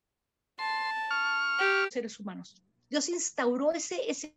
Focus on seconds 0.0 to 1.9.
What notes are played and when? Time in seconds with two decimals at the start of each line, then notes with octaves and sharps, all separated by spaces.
0.59 A5 C6
1.11 C#6 F6
1.59 G4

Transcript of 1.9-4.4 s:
seres humanos. Dios instauró ese, ese